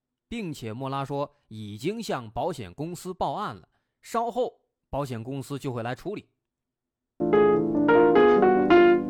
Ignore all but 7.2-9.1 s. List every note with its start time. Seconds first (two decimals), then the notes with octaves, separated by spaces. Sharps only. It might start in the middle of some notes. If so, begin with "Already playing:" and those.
Already playing: E3 A3 D4 F4
7.32 A3 G#4
7.54 E3
7.75 D4
7.88 A#4
7.95 F4
8.15 B3 G#4
8.36 G3
8.42 F#4
8.57 D4
8.70 F4
8.77 G4